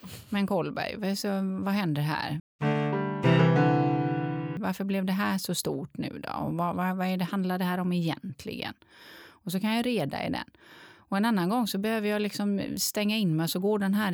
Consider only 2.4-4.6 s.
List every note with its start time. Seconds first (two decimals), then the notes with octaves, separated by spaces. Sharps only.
2.61 D3 A3
2.92 G3
3.24 C3 E3 G3
3.39 E3
3.56 D3